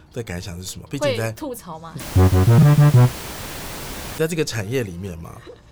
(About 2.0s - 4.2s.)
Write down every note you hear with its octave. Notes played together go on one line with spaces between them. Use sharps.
F#2
F#2
A#2
D#3
D3
D3
B2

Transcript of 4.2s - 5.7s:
在这个产业里面嘛，